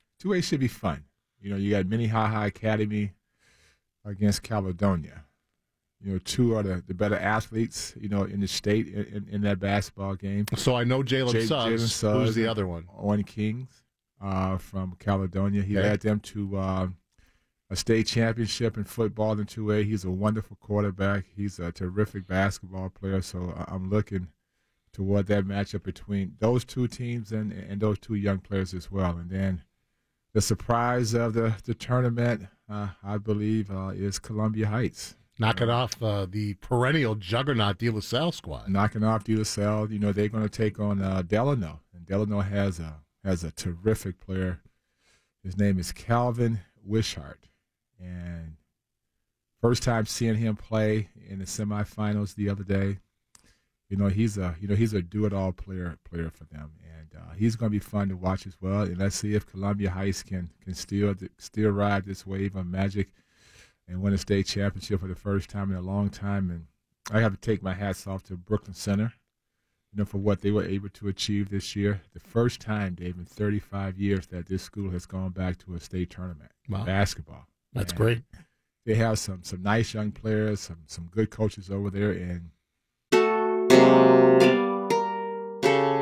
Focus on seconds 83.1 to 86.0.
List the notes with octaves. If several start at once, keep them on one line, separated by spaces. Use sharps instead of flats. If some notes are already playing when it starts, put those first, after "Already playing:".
A3 F#4 A4
C3 F#3 G#3 A#3
G3 B3 D5 F5
A#4
C#3 G4 A4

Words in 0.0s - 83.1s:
2A should be fun. You know, you got Minnehaha Academy against Caledonia. You know, two are the, the better athletes, you know, in the state in, in, that basketball game. So I know Jalen Jay- Suggs. Jalen Suggs Who's the other one? Owen Kings uh, from Caledonia. He Okay. led them to uh, a state championship in football in 2A. He's a wonderful quarterback. He's a terrific basketball player. So I- I'm looking toward that matchup between those two teams and, and those two young players as well. And then the surprise of the, the tournament, uh, I believe, uh, is Columbia Heights. Knocking off uh, the perennial juggernaut De La Salle squad. knocking off De La Salle. You know they're going to take on uh, Delano, and Delano has a has a terrific player. His name is Calvin Wishart, and first time seeing him play in the semifinals the other day. You know he's a you know he's a do it all player player for them, and uh, he's going to be fun to watch as well. And let's see if Columbia Heights can can still still ride this wave of magic and win a state championship for the first time in a long time. And I have to take my hats off to Brooklyn Center, you know, for what they were able to achieve this year. The first time, Dave, in 35 years that this school has gone back to a state tournament Wow. basketball. That's And great. They have some some nice young players, some some good coaches over there, and